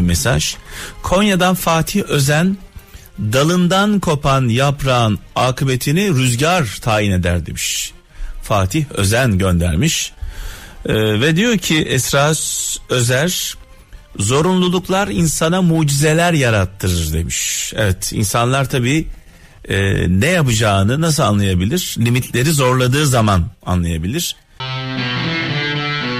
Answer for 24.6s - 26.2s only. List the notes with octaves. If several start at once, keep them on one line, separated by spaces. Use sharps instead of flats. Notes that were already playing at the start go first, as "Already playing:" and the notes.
Already playing: C3
B2
F3
E3
C3
D3
D3
B2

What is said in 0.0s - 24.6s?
mesaj. Konya'dan Fatih Özen dalından kopan yaprağın akıbetini rüzgar tayin eder demiş. Fatih Özen göndermiş. Ee, ve diyor ki Esra Özer zorunluluklar insana mucizeler yarattırır demiş. Evet insanlar tabii e, ne yapacağını nasıl anlayabilir? Limitleri zorladığı zaman anlayabilir.